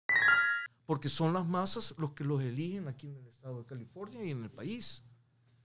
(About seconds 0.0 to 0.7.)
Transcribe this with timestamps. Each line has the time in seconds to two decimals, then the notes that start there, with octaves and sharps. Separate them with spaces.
0.09 B6
0.16 A#6
0.22 G#6
0.28 F6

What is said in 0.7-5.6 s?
porque son las masas los que los eligen aquí en el estado de California y en el país.